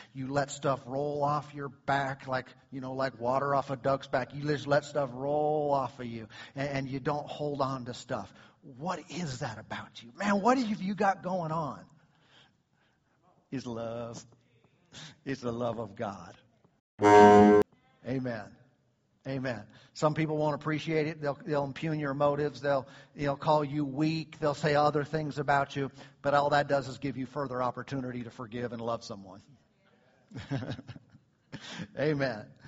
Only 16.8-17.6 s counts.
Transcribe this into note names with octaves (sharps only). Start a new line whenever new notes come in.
G#2 G#4
G#3
G#3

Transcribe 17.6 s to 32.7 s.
Amen. Amen. Some people won't appreciate it. They'll, they'll impugn your motives. They'll, they'll call you weak. They'll say other things about you. But all that does is give you further opportunity to forgive and love someone. Amen.